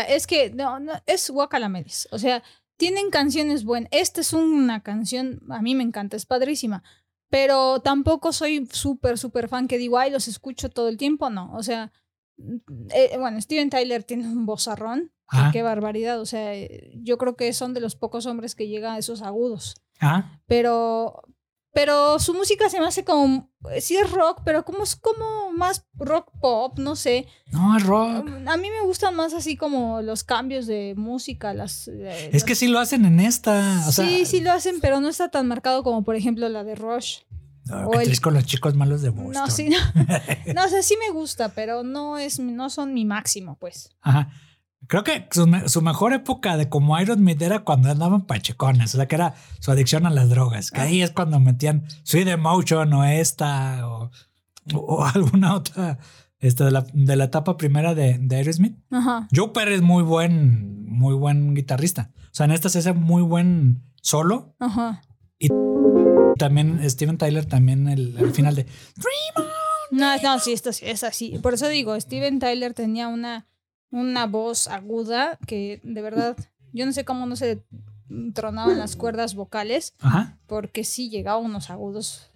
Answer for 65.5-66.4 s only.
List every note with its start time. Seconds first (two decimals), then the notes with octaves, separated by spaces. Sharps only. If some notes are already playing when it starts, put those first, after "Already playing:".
Already playing: G#3 C4
65.75 C#4
65.84 G#3 C4
65.95 F4 G#4
66.05 G#4 C5
66.17 G4 A#4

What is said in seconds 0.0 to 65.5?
es que no, no, es Guacalamedes. O sea, tienen canciones buenas. Esta es una canción, a mí me encanta, es padrísima. Pero tampoco soy súper, súper fan que digo, ay, los escucho todo el tiempo. No, o sea, eh, bueno, Steven Tyler tiene un vozarrón. Ajá. Qué barbaridad. O sea, yo creo que son de los pocos hombres que llegan a esos agudos. Ah, Pero, pero su música se me hace como, sí es rock, pero como es como más rock pop, no sé. no, es rock. A mí me gustan más así como los cambios de música, las... eh, Es que sí lo hacen en esta. O sea, sí, sí lo hacen, pero no está tan marcado como por ejemplo la de Rush. No, o que el- con los chicos malos de Boston. No, sí, no. no, o sea, sí me gusta, pero no es, no son mi máximo, pues. Ajá. Creo que su, me- su mejor época de como Aerosmith era cuando andaban pachecones, o sea que era su adicción a las drogas, que ahí es cuando metían Sweet Emotion o esta o, o alguna otra esta de la, de la etapa primera de, de Aerosmith. Ajá. Joe Perry es muy buen, muy buen guitarrista. O sea, en esta se hace muy buen solo Ajá. y